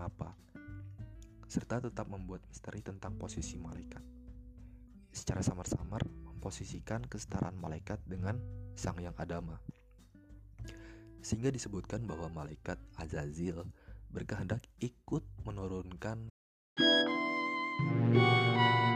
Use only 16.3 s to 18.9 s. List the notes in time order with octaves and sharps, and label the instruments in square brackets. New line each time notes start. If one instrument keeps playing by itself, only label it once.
[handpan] B3 D4 E4 [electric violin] G#6
[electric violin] C6
[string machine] A#2 [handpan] C#3 E3
[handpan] B2 F#4 G4 [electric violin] F#5 C#6
[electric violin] F#5 B5